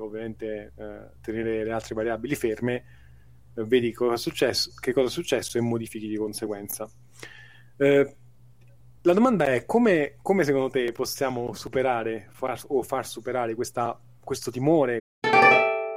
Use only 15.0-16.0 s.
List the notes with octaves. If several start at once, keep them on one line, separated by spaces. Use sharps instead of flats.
A4
G4
D5
E5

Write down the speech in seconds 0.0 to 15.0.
ovviamente eh, tenere le altre variabili ferme, eh, vedi cosa è successo, che cosa è successo e modifichi di conseguenza. Eh, la domanda è come, come, secondo te possiamo superare far, o far superare questa, questo timore,